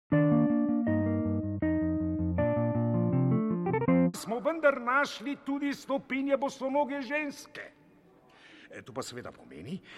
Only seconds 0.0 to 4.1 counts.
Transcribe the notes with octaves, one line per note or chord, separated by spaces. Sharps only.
D#3 D4 D5
A#3
A#3
A#3
G2 D#4 D#5
A#3
G2
G2
F2 D#4 D#5
F2
F2
F2
A#2 D4 D5
A#2
A#2
F3
C3
A3
F3
G4
C3 A4
A#4
F3 C4 C5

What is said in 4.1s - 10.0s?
smo vendar našli tudi stopinje bosonoge ženske. E, To pa seveda pomeni,